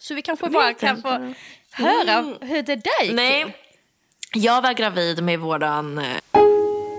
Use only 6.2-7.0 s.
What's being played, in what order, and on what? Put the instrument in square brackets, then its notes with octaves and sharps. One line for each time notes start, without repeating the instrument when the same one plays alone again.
[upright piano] G#4 G#5